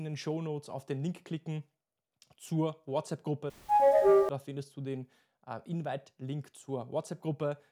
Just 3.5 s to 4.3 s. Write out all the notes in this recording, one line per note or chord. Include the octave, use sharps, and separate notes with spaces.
G#5
C#5
D#5
G4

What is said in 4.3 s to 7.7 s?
Da findest du den äh, Invite-Link zur WhatsApp-Gruppe.